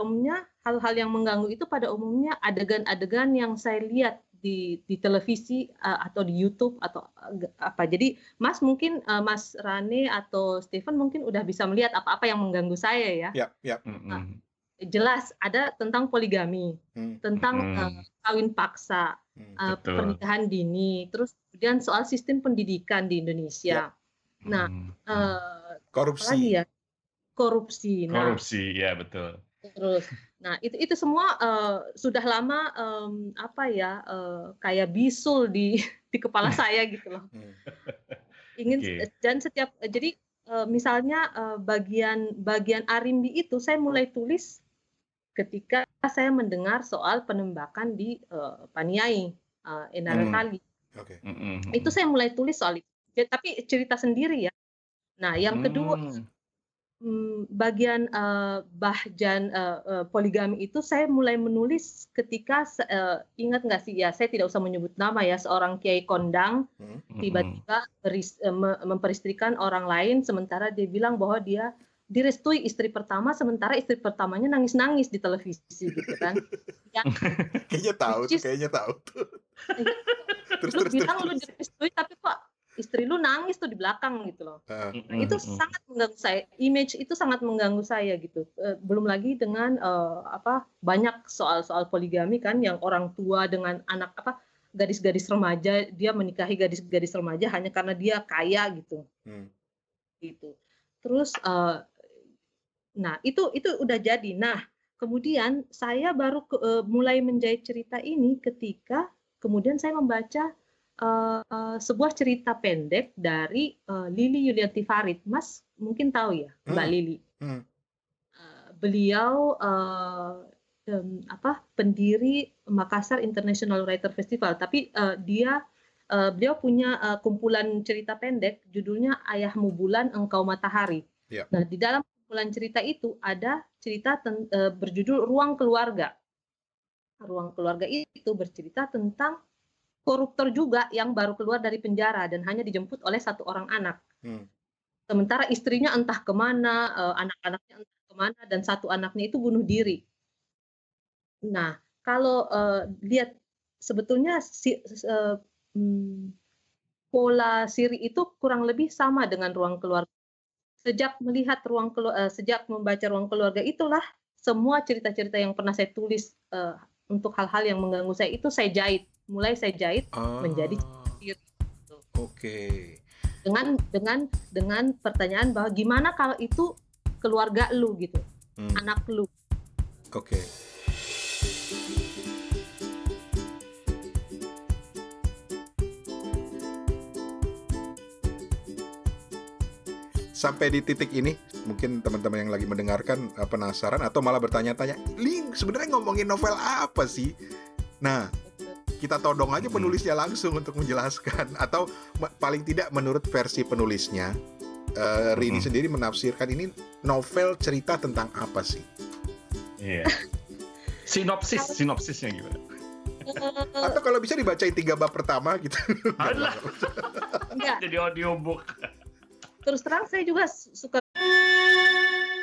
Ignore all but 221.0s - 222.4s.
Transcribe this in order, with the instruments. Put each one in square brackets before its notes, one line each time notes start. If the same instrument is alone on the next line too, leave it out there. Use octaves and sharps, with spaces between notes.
[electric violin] F#4 A6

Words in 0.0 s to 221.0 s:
umumnya hal-hal yang mengganggu itu pada umumnya adegan-adegan yang saya lihat di di televisi uh, atau di YouTube atau uh, apa. Jadi Mas mungkin uh, Mas Rane atau Stephen mungkin udah bisa melihat apa-apa yang mengganggu saya ya. Yep, yep. Mm -hmm. nah, jelas ada tentang poligami, hmm. tentang hmm. Uh, kawin paksa, hmm, uh, pernikahan dini, terus kemudian soal sistem pendidikan di Indonesia. Nah, hmm. uh, korupsi. ya? Korupsi. Nah, korupsi, ya betul. Terus, nah itu itu semua uh, sudah lama um, apa ya uh, kayak bisul di di kepala saya gitu loh. Hmm. Ingin okay. dan setiap jadi uh, misalnya uh, bagian bagian Arimbi itu saya mulai tulis ketika saya mendengar soal penembakan di uh, Paniai uh, Enara hmm. Kali. Okay. Mm -hmm. Itu saya mulai tulis soal itu. Tapi cerita sendiri ya. Nah, yang kedua hmm hmm, bagian uh, bahjan uh, uh, poligami itu saya mulai menulis ketika uh, ingat nggak sih ya saya tidak usah menyebut nama ya seorang kiai kondang hmm. tiba-tiba beris, uh, memperistrikan orang lain sementara dia bilang bahwa dia direstui istri pertama sementara istri pertamanya nangis-nangis di televisi gitu kan. Yang, kayaknya tahu, tuh, kayaknya tahu tuh. terus, lu terus, bilang terus, lu direstui tapi kok istri lu nangis tuh di belakang gitu loh. Uh, nah, itu uh, sangat mengganggu saya. Image itu sangat mengganggu saya gitu. Uh, belum lagi dengan uh, apa banyak soal-soal poligami kan yang orang tua dengan anak apa gadis-gadis remaja dia menikahi gadis-gadis remaja hanya karena dia kaya gitu. Hmm. Gitu. Terus uh, nah itu itu udah jadi. Nah, kemudian saya baru ke, uh, mulai menjahit cerita ini ketika kemudian saya membaca uh, uh, sebuah cerita pendek dari uh, Lili Yulianti Farid. Mas mungkin tahu ya, Mbak hmm. Lili. Hmm. Uh, beliau uh, um, apa pendiri Makassar International Writer Festival, tapi uh, dia uh, beliau punya uh, kumpulan cerita pendek judulnya Ayahmu Bulan Engkau Matahari. Yeah. Nah, di dalam kumpulan cerita itu ada cerita ten, uh, berjudul Ruang Keluarga. Ruang Keluarga itu bercerita tentang koruptor juga yang baru keluar dari penjara dan hanya dijemput oleh satu orang anak. Hmm. Sementara istrinya entah ke mana, uh, anak-anaknya entah ke mana, dan satu anaknya itu bunuh diri. Nah, kalau uh, lihat sebetulnya si, uh, hmm, pola siri itu kurang lebih sama dengan ruang keluarga. Sejak melihat ruang keluarga, uh, sejak membaca ruang keluarga itulah semua cerita-cerita yang pernah saya tulis uh, untuk hal-hal yang mengganggu saya itu saya jahit mulai saya jahit ah. menjadi. Gitu. Oke. Okay. Dengan dengan dengan pertanyaan bahwa gimana kalau itu keluarga lu gitu, hmm. anak lu. Oke. Okay. Sampai di titik ini, mungkin teman-teman yang lagi mendengarkan uh, penasaran atau malah bertanya-tanya, Link sebenarnya ngomongin novel apa sih? Nah, kita todong aja penulisnya langsung untuk menjelaskan atau paling tidak menurut versi penulisnya uh, Rini hmm. sendiri menafsirkan ini novel cerita tentang apa sih? Iya. Yeah. Sinopsis, sinopsisnya gimana? Atau kalau bisa dibacain tiga bab pertama gitu. Alah. Enggak. Jadi audiobook. Terus terang saya juga suka